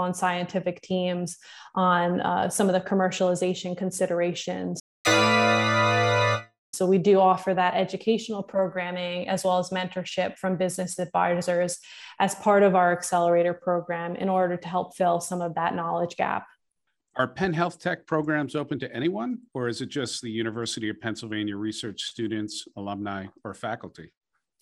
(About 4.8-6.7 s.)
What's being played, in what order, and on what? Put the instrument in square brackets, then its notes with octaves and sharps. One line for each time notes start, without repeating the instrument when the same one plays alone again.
[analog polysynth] A2 B4 D5 F5 D#6 B6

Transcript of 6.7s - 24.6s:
So, we do offer that educational programming as well as mentorship from business advisors as part of our accelerator program in order to help fill some of that knowledge gap. Are Penn Health Tech programs open to anyone, or is it just the University of Pennsylvania research students, alumni, or faculty?